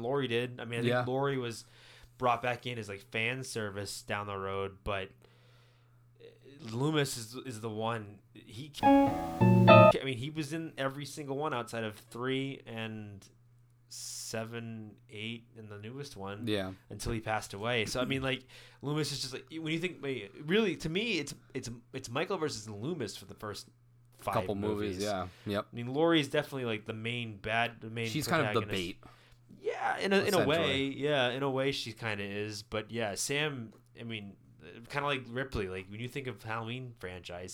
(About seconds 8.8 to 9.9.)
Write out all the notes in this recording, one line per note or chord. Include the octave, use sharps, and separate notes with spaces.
C#4 G#5
E2 C#3
A#2 F#3 A5
A2 D#5 E5 A5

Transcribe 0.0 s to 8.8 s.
Laurie did. I mean, I think Yeah. Laurie was brought back in as like fan service down the road, but Loomis is is the one. He